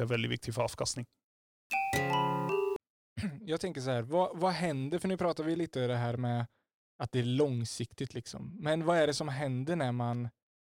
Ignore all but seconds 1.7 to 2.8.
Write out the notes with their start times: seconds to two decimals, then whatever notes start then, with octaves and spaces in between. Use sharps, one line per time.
1.71 G5 D#7 E7
1.93 C#3 F3 B6
2.10 A5 B5
2.49 G4 G#4